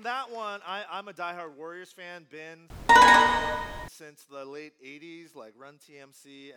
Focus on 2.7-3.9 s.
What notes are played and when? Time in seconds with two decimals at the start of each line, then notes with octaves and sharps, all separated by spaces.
2.89 A#5
2.95 B4
3.02 G#5
3.08 A#5
3.14 D#5